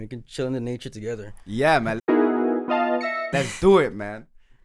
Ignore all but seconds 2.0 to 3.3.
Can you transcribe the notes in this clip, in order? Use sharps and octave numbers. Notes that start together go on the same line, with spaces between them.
B3 D#4 E4 F#4 G#4 A#4
B3 F4 D#5 F5 A5
E5 E6 A#6 C#7